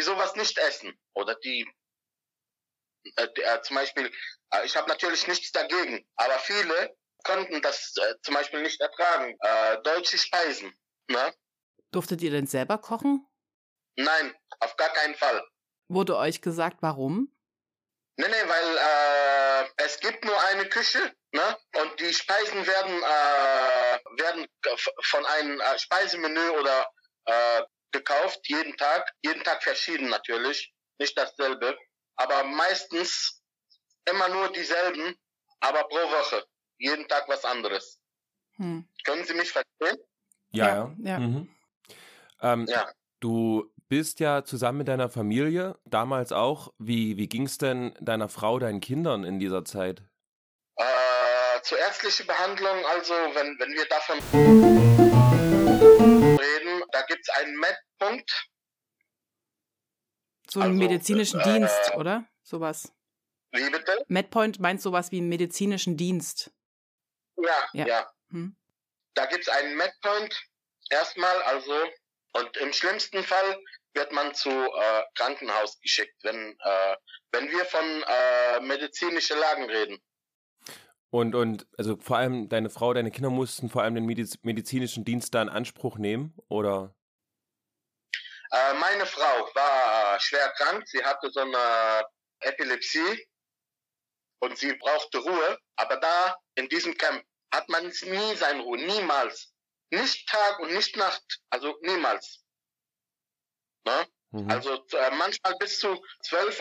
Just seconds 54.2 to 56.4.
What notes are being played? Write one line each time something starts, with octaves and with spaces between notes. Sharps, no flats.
D3
A3
F4
A#2
F4
B2
E3
G3
F#5
A4
A#3
D3